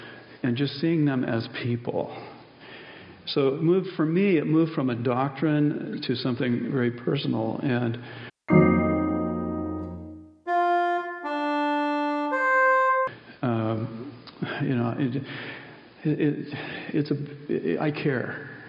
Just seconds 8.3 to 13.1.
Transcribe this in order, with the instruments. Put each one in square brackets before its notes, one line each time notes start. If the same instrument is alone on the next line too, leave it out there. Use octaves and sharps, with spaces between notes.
[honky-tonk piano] F2 F#3 A#3 D#4 D6 C7
[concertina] F4
D4
C5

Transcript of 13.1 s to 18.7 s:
um, you know, it, it, it, it's a. It, I care,